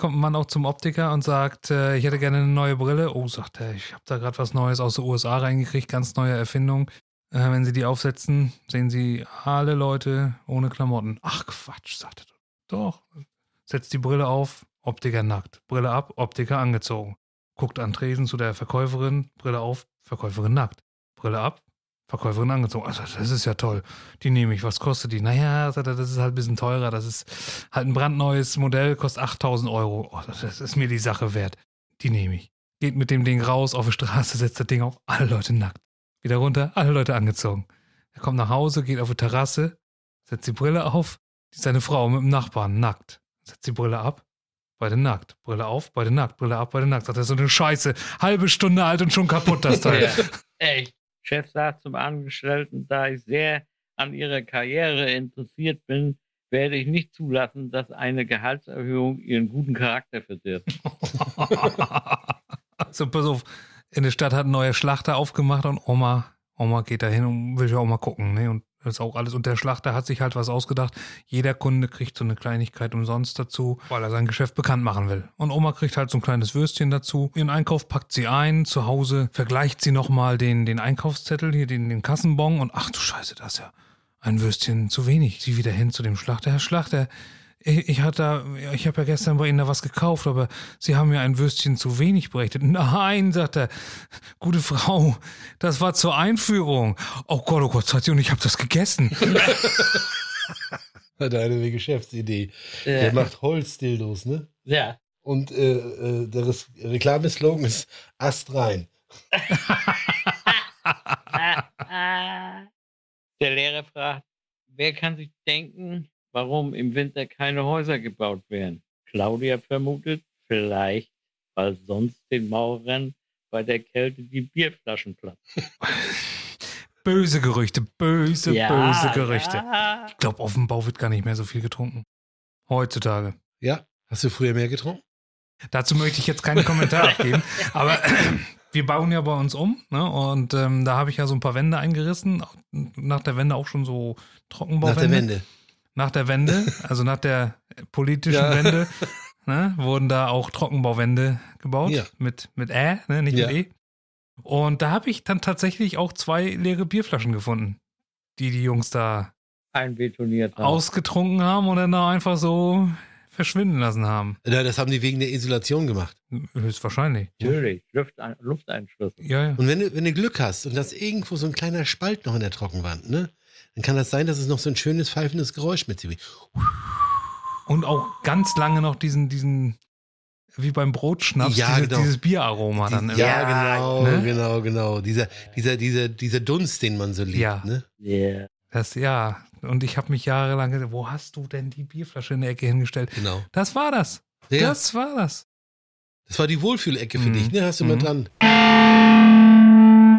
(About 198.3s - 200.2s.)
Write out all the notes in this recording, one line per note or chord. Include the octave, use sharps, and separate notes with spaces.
A3 F5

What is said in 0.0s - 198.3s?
Kommt ein Mann auch zum Optiker und sagt, äh, ich hätte gerne eine neue Brille. Oh, sagt er, ich habe da gerade was Neues aus den USA reingekriegt, ganz neue Erfindung. Äh, wenn Sie die aufsetzen, sehen Sie alle Leute ohne Klamotten. Ach Quatsch, sagt er. Doch. Setzt die Brille auf, Optiker nackt. Brille ab, Optiker angezogen. Guckt an Tresen zu der Verkäuferin, Brille auf, Verkäuferin nackt. Brille ab, Verkäuferin angezogen. Also, das ist ja toll. Die nehme ich. Was kostet die? Naja, das ist halt ein bisschen teurer. Das ist halt ein brandneues Modell, kostet 8000 Euro. Oh, das ist mir die Sache wert. Die nehme ich. Geht mit dem Ding raus auf die Straße, setzt das Ding auf, alle Leute nackt. Wieder runter, alle Leute angezogen. Er kommt nach Hause, geht auf die Terrasse, setzt die Brille auf, ist seine Frau mit dem Nachbarn nackt. Setzt die Brille ab, Beide nackt. Brille auf, beide nackt. Brille ab, beide nackt. Sagt er so eine Scheiße. Halbe Stunde alt und schon kaputt, das Teil. ja. Ey, Chef sagt zum Angestellten, da ich sehr an ihrer Karriere interessiert bin, werde ich nicht zulassen, dass eine Gehaltserhöhung ihren guten Charakter verdirbt. also pass auf, in der Stadt hat ein neuer Schlachter aufgemacht und Oma, Oma geht da hin und will ja auch mal gucken, ne? Und das ist auch alles. Und der Schlachter hat sich halt was ausgedacht. Jeder Kunde kriegt so eine Kleinigkeit umsonst dazu, weil er sein Geschäft bekannt machen will. Und Oma kriegt halt so ein kleines Würstchen dazu. Ihren Einkauf packt sie ein. Zu Hause vergleicht sie nochmal den, den Einkaufszettel, hier den, den Kassenbon. Und ach du Scheiße, das ist ja ein Würstchen zu wenig. Sie wieder hin zu dem Schlachter. Herr Schlachter, ich, ich hatte, ich habe ja gestern bei Ihnen da was gekauft, aber Sie haben mir ein Würstchen zu wenig berichtet. Nein, sagt er, gute Frau, das war zur Einführung. Oh Gott, oh Gott, sagt sie, und ich habe das gegessen. Hat er eine Geschäftsidee. Ja. Der macht Holzdildos, ne? Ja. Und äh, äh, der Reklameslogan ist Ast rein. der Lehrer fragt, wer kann sich denken, warum im Winter keine Häuser gebaut werden. Claudia vermutet, vielleicht, weil sonst den Maurern bei der Kälte die Bierflaschen platzen. Böse Gerüchte, böse, ja, böse Gerüchte. Ja. Ich glaube, auf dem Bau wird gar nicht mehr so viel getrunken. Heutzutage. Ja, hast du früher mehr getrunken? Dazu möchte ich jetzt keinen Kommentar abgeben, aber wir bauen ja bei uns um ne? und ähm, da habe ich ja so ein paar Wände eingerissen. Nach der Wende auch schon so Trockenbauwände. Nach der Wende nach der Wende, also nach der politischen ja. Wende, ne, wurden da auch Trockenbauwände gebaut ja. mit, mit Ä, ne, nicht ja. mit E. Und da habe ich dann tatsächlich auch zwei leere Bierflaschen gefunden, die die Jungs da einbetoniert haben. ausgetrunken haben und dann da einfach so verschwinden lassen haben. Ja, das haben die wegen der Isolation gemacht. Höchstwahrscheinlich. Natürlich, Lufteinschluss. Ja, ja. Und wenn du, wenn du Glück hast und das irgendwo so ein kleiner Spalt noch in der Trockenwand, ne? Dann kann das sein, dass es noch so ein schönes pfeifendes Geräusch mit sich. Und auch ganz lange noch diesen, diesen wie beim Brotschnaps, Ja, dieses, genau. dieses Bieraroma dann. ja, immer. genau, ne? genau, genau. Dieser, dieser, dieser, dieser Dunst, den man so liebt. Ja. Ne? Yeah. Das, ja, und ich habe mich jahrelang gedacht, wo hast du denn die Bierflasche in der Ecke hingestellt? Genau. Das war das. Ja, das, Das war das. war die Wohlfühlecke für Mhm. dich, ne? Hast du mal Mhm. dran.